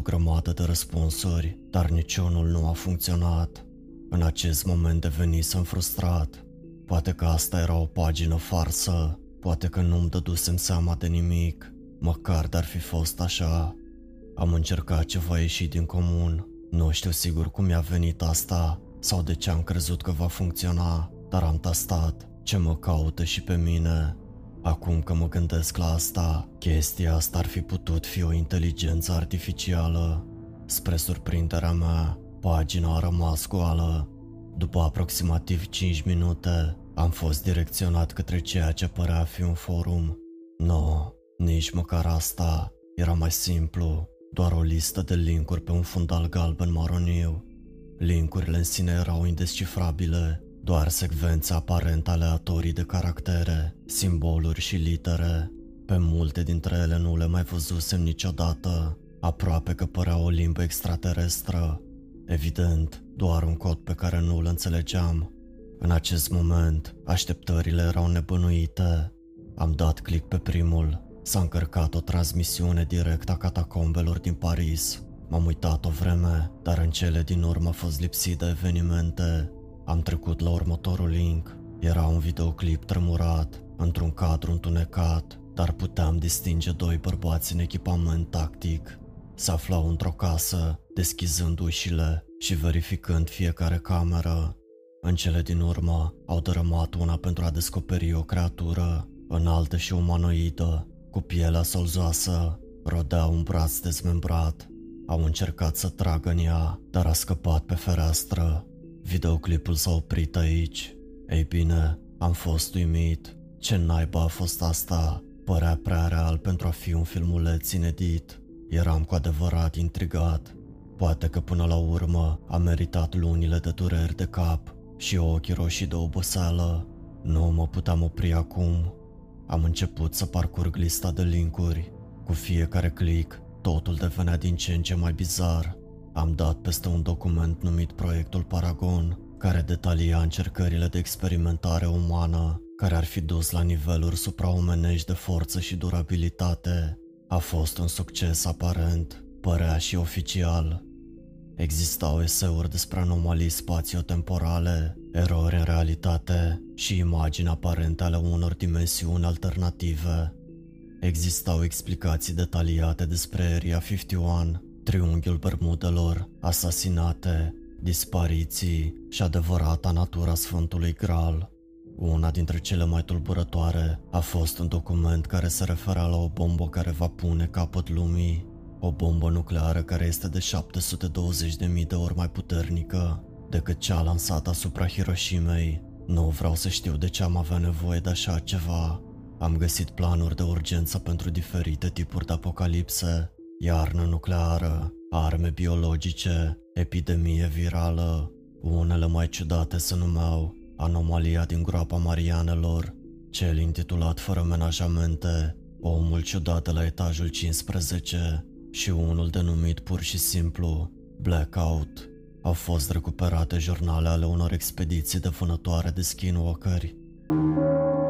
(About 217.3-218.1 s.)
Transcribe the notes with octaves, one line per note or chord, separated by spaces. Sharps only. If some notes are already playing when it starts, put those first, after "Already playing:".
Already playing: D#2
C#4
C#4